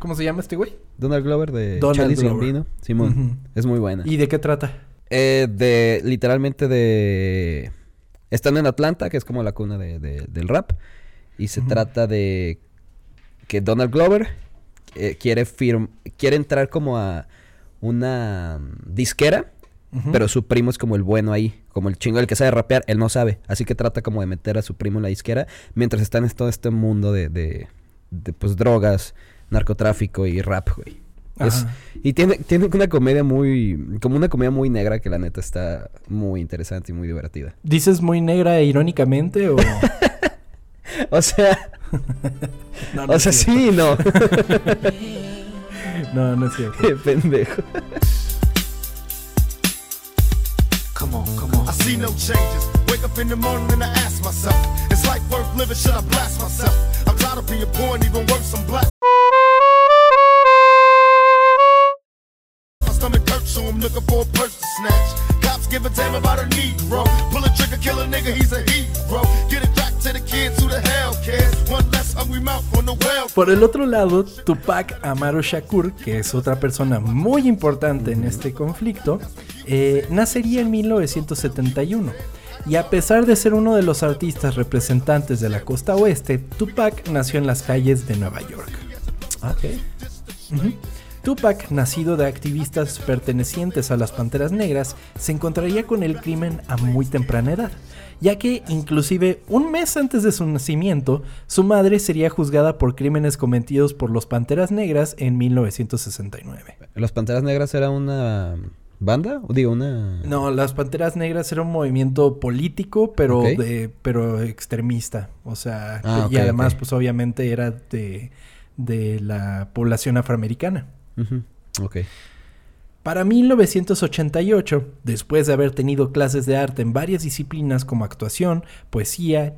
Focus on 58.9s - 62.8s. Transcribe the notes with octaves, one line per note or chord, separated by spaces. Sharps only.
B4
C5
C#5
D5
C5
C#5
C5
C#5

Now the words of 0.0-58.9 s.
¿Cómo se llama este güey? Donald Glover de Donald Glover. Simón. Es muy buena. ¿Y de qué trata? Eh, de. Literalmente de. Están en Atlanta, que es como la cuna de, del rap. Y se trata de. Que Donald Glover eh, quiere firm quiere entrar como a una disquera pero su primo es como el bueno ahí, como el chingo, el que sabe rapear, él no sabe. Así que trata como de meter a su primo en la disquera mientras están en todo este mundo de, de, pues drogas, narcotráfico y rap, güey. y tiene, tiene una comedia muy, como una comedia muy negra que la neta está muy interesante y muy divertida. ¿Dices muy negra e irónicamente o...? o sea... o sea, sí no. no, no es cierto. Qué pendejo. Come on, come on. I see no changes. Wake up in the morning and I ask myself, is life worth living? Should I blast myself? I'm tired of being poor and even worse, I'm black.